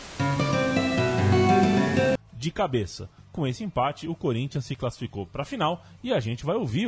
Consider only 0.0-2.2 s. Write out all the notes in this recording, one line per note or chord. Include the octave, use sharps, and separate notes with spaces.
C#3
D5
C4
E5
B2
G2
F#4
G3
A3
C#3
C4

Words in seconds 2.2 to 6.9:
de cabeça. Com esse empate, o Corinthians se classificou para a final e a gente vai ouvir